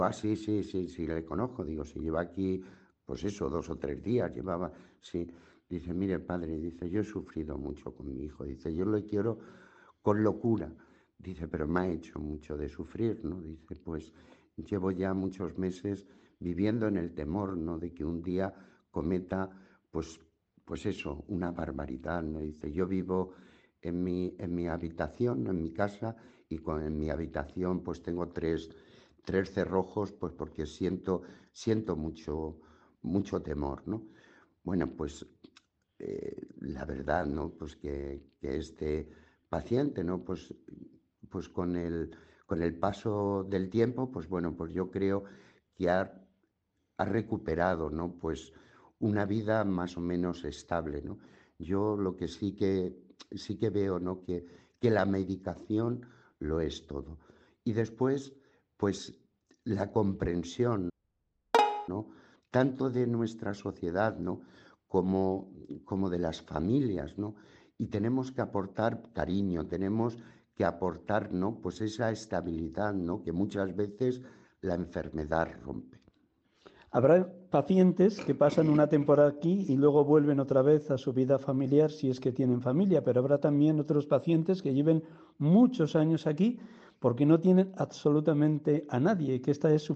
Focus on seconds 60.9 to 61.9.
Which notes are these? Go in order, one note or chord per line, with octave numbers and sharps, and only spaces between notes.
A#4
G#4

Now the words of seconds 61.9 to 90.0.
¿no? Tanto de nuestra sociedad, ¿no? Como, como de las familias, ¿no? y tenemos que aportar cariño, tenemos que aportar, ¿no? Pues esa estabilidad, ¿no? Que muchas veces la enfermedad rompe. Habrá pacientes que pasan una temporada aquí y luego vuelven otra vez a su vida familiar si es que tienen familia, pero habrá también otros pacientes que lleven muchos años aquí porque no tienen absolutamente a nadie, que esta es su